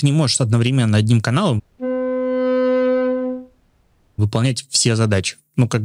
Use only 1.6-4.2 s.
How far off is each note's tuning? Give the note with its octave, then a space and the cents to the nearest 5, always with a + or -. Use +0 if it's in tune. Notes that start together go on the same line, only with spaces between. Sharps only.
C4 -45